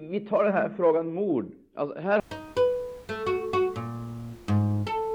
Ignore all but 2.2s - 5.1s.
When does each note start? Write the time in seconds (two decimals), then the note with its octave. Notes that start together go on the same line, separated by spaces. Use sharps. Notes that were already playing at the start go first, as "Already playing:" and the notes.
2.31 D#4
2.57 B4
3.09 A3
3.26 F#4
3.53 F#4
3.76 A#2
4.48 G#2
4.87 A4